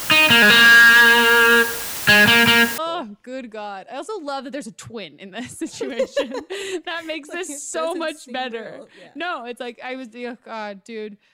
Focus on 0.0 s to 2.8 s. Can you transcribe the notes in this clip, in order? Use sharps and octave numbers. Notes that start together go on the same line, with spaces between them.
D#4
A#3
G#3
A#3
G#3
A#3
A#3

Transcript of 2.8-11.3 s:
Oh, good God. I also love that there's a twin in this situation. that makes Like, this so much better. Yeah. No, it's like I was, oh God, dude.